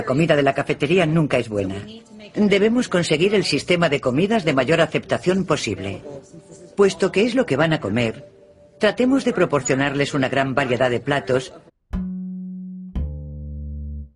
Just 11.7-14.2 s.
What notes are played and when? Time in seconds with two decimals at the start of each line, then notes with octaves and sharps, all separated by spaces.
11.93 F#3
12.95 D2